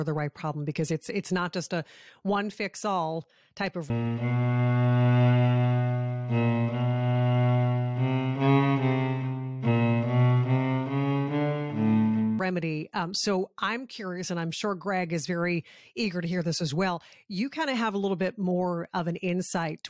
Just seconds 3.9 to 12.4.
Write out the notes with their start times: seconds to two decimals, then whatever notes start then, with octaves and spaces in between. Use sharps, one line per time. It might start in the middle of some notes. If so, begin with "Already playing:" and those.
Already playing: A#2
4.20 B2
6.30 A#2
6.71 B2
7.97 C3
8.39 C#3
8.80 C3
9.63 A#2
10.06 B2
10.47 C3
10.89 C#3
11.31 D3
11.73 A2